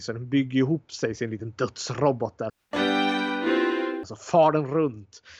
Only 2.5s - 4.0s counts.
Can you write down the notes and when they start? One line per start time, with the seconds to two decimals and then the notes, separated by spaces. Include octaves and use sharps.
2.73 G3 B3 D4 B4 G5
3.42 C4 E4 F4 G4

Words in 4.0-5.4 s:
Så far den runt